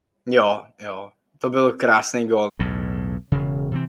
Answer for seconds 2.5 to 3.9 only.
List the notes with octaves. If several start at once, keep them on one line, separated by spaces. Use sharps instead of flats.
B1 E2 A2
E1 C#3
C3 E3 C4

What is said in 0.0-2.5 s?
Jo, jo, to byl krásný gol.